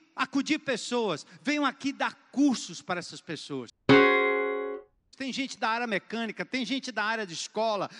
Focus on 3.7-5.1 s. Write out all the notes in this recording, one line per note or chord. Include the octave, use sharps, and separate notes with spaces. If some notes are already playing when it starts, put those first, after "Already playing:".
C#4 F#4 G#4 C5